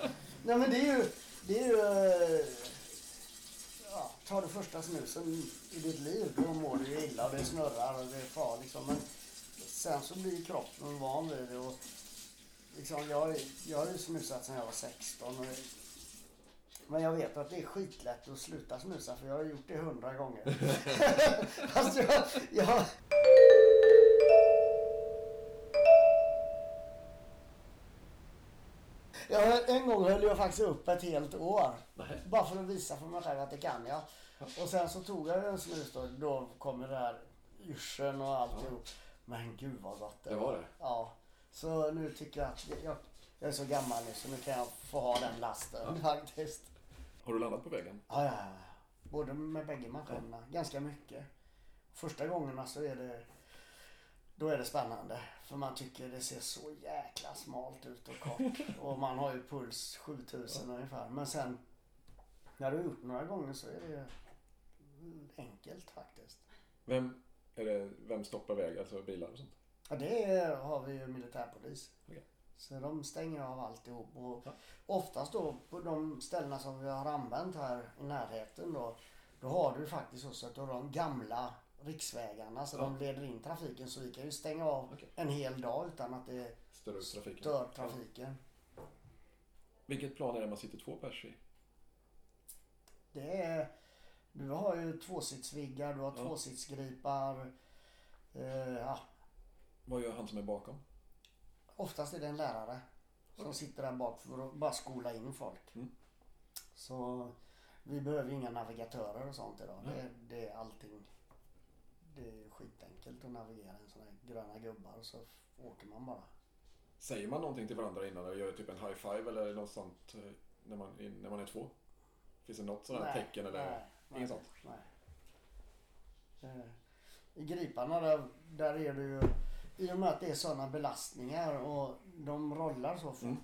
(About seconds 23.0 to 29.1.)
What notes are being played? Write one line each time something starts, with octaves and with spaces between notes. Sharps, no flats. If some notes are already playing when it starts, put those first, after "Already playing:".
D5
C5
A#4
A4
A4
A#4
D5
E5
D5
E5